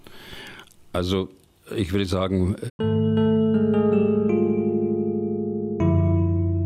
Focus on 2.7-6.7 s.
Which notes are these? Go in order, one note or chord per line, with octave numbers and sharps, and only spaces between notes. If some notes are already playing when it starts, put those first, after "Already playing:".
G#2 D#3 A3 A4
A3 A4
G#3 G#4
G#3 G#4
G3 G4
F4
F#2 D3 F3 E4